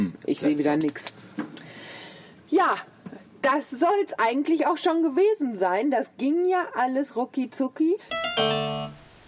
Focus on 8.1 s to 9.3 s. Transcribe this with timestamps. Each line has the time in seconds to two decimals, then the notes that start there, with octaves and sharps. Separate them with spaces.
8.11 E5
8.24 F5
8.37 D3 A3 G5
8.51 A5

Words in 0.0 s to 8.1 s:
ich sehe wieder nix. Ja, das soll's eigentlich auch schon gewesen sein. Das ging ja alles rucki zucki.